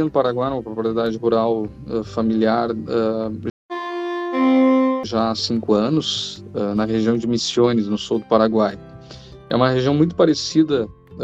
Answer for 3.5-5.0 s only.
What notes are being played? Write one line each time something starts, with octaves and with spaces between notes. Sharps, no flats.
F4
C4